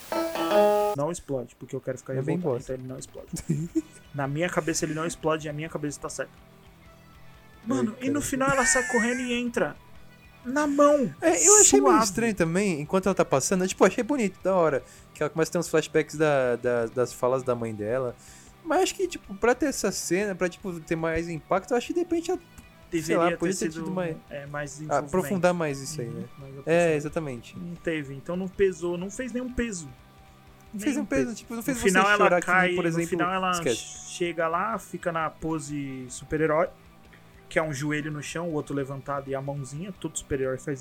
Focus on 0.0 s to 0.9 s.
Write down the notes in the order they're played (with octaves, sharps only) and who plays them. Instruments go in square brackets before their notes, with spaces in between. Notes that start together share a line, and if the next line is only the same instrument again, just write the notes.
[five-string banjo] E4
E3
G#3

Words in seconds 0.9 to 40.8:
Não explode, porque eu quero ficar é revoltado. Então ele não explode. Na minha cabeça ele não explode e a minha cabeça tá certa. Mano, Ai, e no final ela sai correndo e entra na mão. É, eu achei suave. meio estranho também, enquanto ela tá passando. Tipo, achei bonito, da hora. Que ela começa a ter uns flashbacks da, da, das falas da mãe dela. Mas acho que, tipo, pra ter essa cena, pra, tipo, ter mais impacto, eu acho que de repente ela deveria lá, ter sido mais, é, mais aprofundar mais isso aí, né? É, exatamente. Não teve, então não pesou, não fez nenhum peso. Não fez um peso, tipo, não fez no final ela cai, por exemplo. No final ela esquece. chega lá, fica na pose super-herói, que é um joelho no chão, o outro levantado e a mãozinha, todo super-herói faz